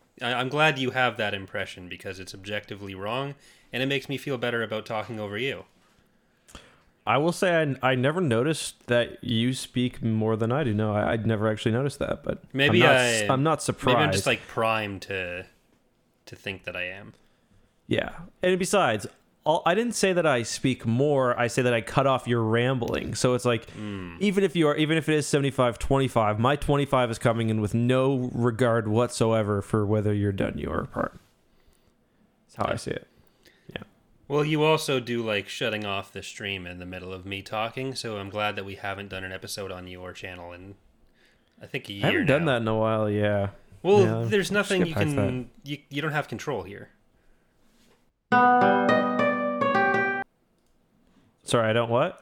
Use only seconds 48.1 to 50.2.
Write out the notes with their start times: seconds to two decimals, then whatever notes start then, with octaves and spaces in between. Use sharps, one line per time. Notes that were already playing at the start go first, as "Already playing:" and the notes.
48.32 B3
48.61 G3
48.89 D#5
49.19 D5
49.61 C#5
49.75 G4
49.94 G4